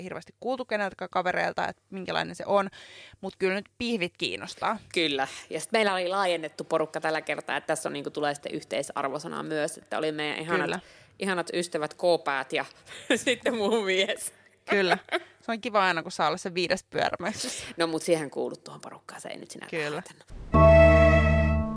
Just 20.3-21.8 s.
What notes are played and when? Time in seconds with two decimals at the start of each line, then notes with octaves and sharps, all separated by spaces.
20.54 D#2 D#3 A3 E5